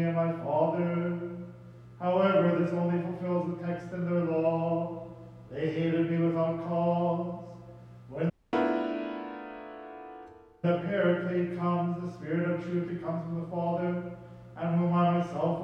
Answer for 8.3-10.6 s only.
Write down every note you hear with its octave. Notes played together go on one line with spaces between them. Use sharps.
A3 B3 D4 E4 F4 A#4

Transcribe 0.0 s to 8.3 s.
and my Father. However, this only fulfills the text in their law. They hated me without cause. When